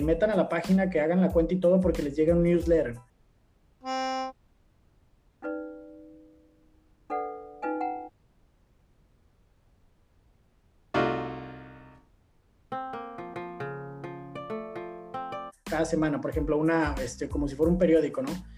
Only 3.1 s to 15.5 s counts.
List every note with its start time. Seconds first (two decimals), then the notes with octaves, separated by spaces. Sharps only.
3.84 C4
5.42 C#4 D#4 B4 D5
7.10 D4 A4 B4 D5 F#5
7.62 C#4 D#4 F4 B4 D#5 G#5
7.81 F#5 G5 A#5
10.94 C2 A3 D#4 F4 F#4 D5
12.72 C4
12.93 A#3
13.18 F3
13.36 F3
13.60 C#3
14.04 F3
14.35 D5
14.50 A3
14.76 F3
15.14 C4
15.32 D5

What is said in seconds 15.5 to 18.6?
cada semana, por ejemplo, una, este, como si fuera un periódico, ¿no?